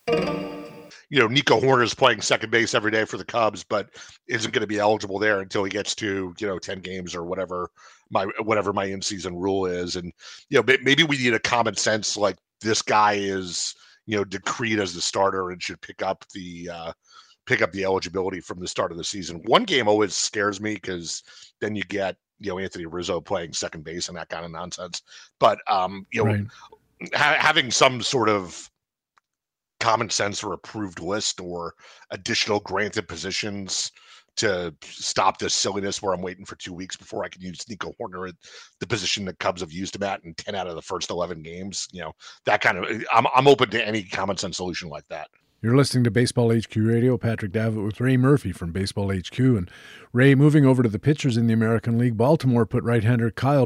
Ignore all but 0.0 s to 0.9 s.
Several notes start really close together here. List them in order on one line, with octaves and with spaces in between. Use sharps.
A#3 D#4 F#3 C4 D4